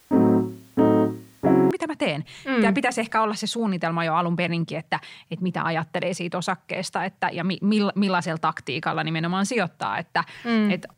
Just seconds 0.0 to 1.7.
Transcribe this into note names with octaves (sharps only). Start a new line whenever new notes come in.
A2 F#3 A3 C4 D#4
A2 F#3 A3 C4 D#4
C#3 F#3 C4 E4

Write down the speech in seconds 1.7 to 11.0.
mitä mä teen. Mm. Ja pitäisi ehkä olla se suunnitelma jo alun perinkin, että, että mitä ajattelee siitä osakkeesta että, ja mi, mill, millaisella taktiikalla nimenomaan sijoittaa, että, Mm. mm.